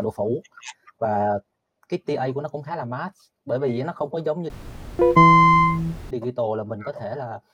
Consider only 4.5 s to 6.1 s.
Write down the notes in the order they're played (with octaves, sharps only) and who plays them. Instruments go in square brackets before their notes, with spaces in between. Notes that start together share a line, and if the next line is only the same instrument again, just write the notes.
[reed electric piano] F4 B4
[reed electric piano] E3 [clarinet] C6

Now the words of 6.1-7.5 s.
digital là mình có thể là